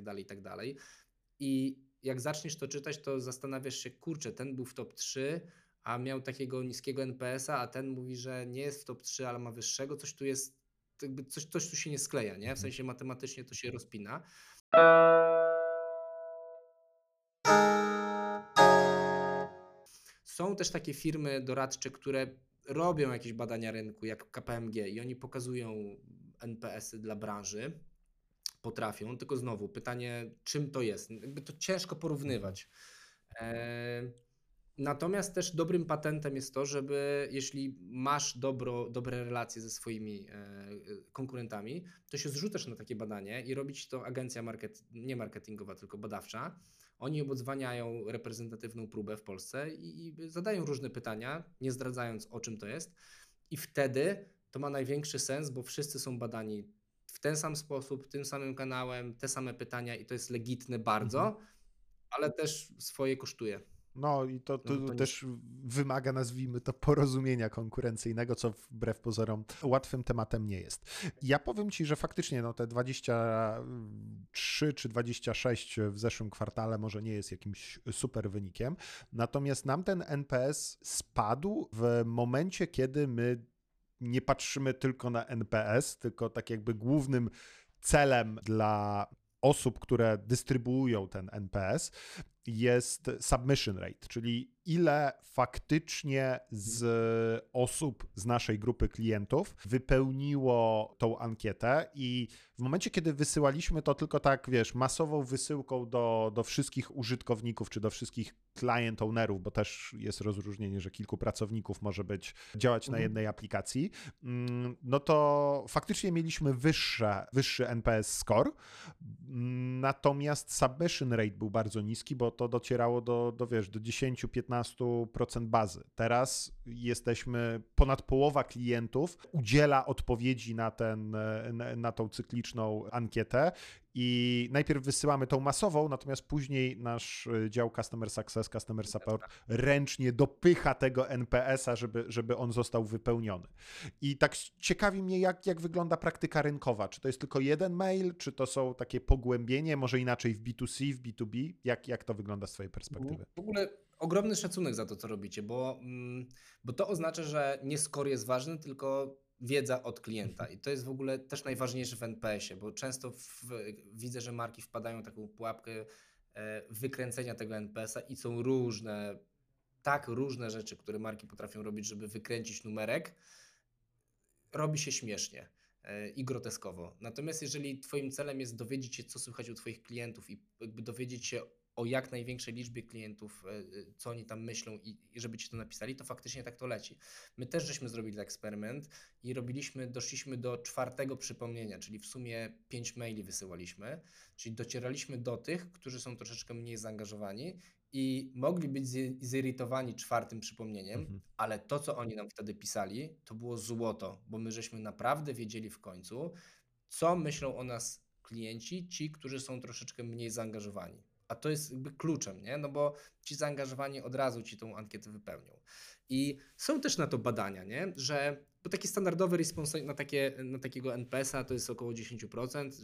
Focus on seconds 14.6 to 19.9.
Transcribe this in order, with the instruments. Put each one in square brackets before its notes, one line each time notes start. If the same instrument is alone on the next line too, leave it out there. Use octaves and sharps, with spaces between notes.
[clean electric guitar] B4 E5
[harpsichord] G#3 D#4 A4 A#4
F#2 C#3 D#4 G#5 A#5 D#6